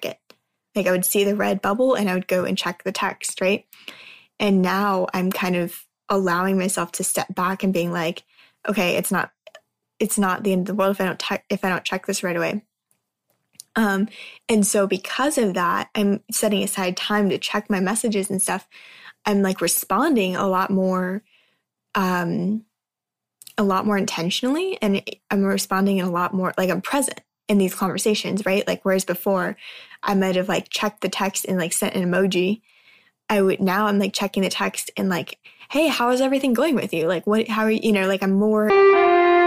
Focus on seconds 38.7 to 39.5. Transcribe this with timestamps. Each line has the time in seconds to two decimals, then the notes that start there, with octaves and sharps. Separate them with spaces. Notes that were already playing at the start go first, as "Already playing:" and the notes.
Already playing: G4
38.95 F4